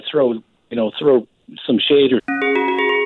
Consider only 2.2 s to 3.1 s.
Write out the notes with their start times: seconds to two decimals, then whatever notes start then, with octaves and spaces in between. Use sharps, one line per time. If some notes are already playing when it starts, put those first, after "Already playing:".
2.28 C#4
2.42 G#4
2.56 F#4
2.68 F#4
2.79 G#4
2.89 G#4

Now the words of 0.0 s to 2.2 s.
throw you know throw some shade or